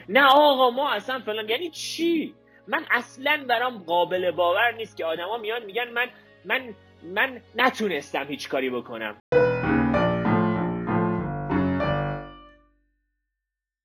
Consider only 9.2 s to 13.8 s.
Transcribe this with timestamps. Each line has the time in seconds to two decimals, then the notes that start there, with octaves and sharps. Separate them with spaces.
9.32 E1 B4
9.63 D#2 C#3
9.94 A#1 D5
10.25 A2 F3
10.56 A#1
10.87 A2 F3
11.18 G1
11.50 F#2 C#3 F#3
11.80 G1 D5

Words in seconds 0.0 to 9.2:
نه آقا ما اصلا فلان. یعنی چی؟ من اصلا برام قابل باور نیست که آدما میان میگن من من من نتونستم هیچ کاری بکنم.